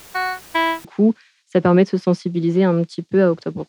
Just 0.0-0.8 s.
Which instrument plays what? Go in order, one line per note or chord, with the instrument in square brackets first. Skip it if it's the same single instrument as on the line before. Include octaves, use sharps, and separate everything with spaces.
[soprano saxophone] F#4
E4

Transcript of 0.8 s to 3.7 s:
coup, ça permet de se sensibiliser un petit peu à Octobre